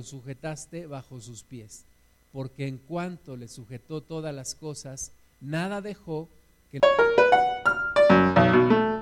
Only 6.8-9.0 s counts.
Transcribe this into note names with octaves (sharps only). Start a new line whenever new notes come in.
C#5
A#4
B4
F#5
F6
D5
F#2
B1
B2
A3